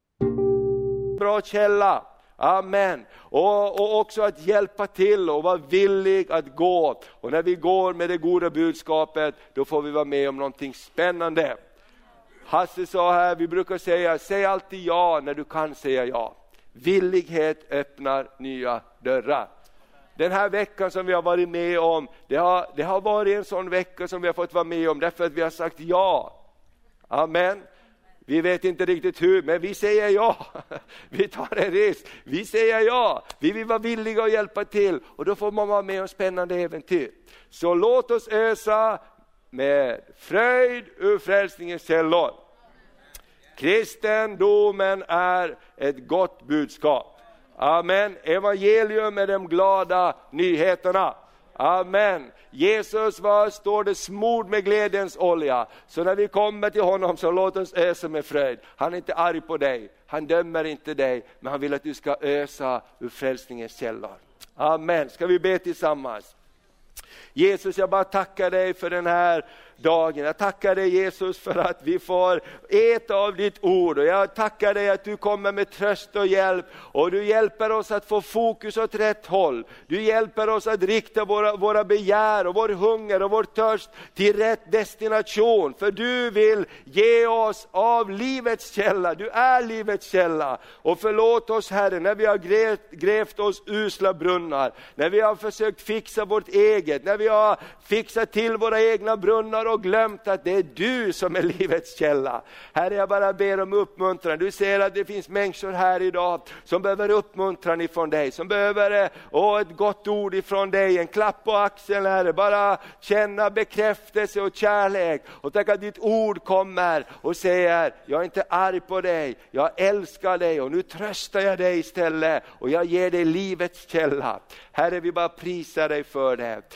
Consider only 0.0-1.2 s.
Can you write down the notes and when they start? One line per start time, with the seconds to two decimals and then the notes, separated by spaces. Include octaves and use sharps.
0.21 C2 A#2 A#3 D4 G4
0.38 G4